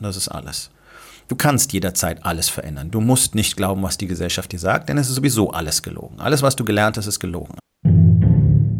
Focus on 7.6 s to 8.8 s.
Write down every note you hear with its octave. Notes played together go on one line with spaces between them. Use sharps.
F#2 A2 E3
D#1 A1 D2 F3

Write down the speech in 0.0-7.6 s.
Das ist alles. Du kannst jederzeit alles verändern. Du musst nicht glauben, was die Gesellschaft dir sagt, denn es ist sowieso alles gelogen. Alles, was du gelernt hast, ist gelogen.